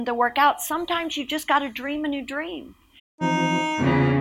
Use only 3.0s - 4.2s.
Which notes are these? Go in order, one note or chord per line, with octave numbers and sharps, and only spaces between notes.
E3 F3 C4 D#4
E2 C#3 E3 C4 D4 F4